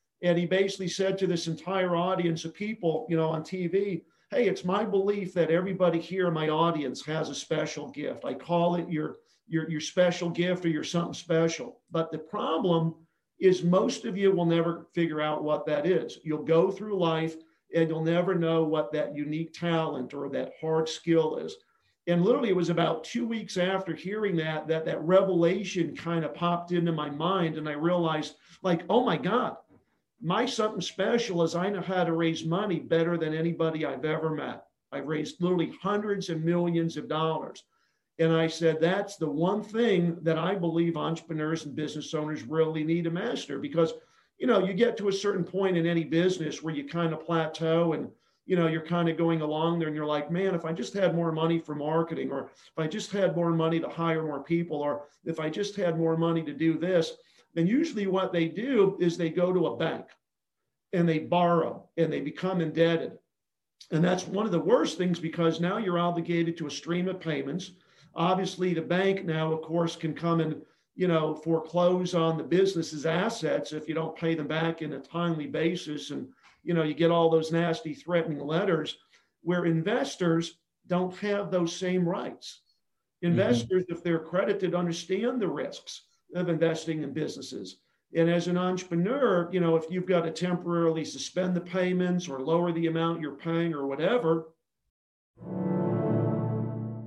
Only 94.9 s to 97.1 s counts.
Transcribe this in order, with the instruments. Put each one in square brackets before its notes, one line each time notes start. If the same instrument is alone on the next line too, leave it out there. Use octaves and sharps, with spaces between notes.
[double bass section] A#2 D3 E3 F#3 A3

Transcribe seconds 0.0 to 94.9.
And he basically said to this entire audience of people, you know, on TV, hey, it's my belief that everybody here in my audience has a special gift. I call it your, your, your special gift or your something special. But the problem is most of you will never figure out what that is. You'll go through life and you'll never know what that unique talent or that hard skill is. And literally, it was about two weeks after hearing that that that revelation kind of popped into my mind, and I realized, like, oh my God, my something special is I know how to raise money better than anybody I've ever met. I've raised literally hundreds of millions of dollars. And I said, that's the one thing that I believe entrepreneurs and business owners really need to master because, you know, you get to a certain point in any business where you kind of plateau and, you know, you're kind of going along there and you're like, man, if I just had more money for marketing, or if I just had more money to hire more people, or if I just had more money to do this, then usually what they do is they go to a bank and they borrow and they become indebted. And that's one of the worst things because now you're obligated to a stream of payments. Obviously, the bank now, of course, can come and you know foreclose on the business's assets if you don't pay them back in a timely basis, and you know you get all those nasty threatening letters. Where investors don't have those same rights. Mm-hmm. Investors, mm-hmm. if they're accredited, understand the risks of investing in businesses. And as an entrepreneur, you know, if you've got to temporarily suspend the payments or lower the amount you're paying or whatever,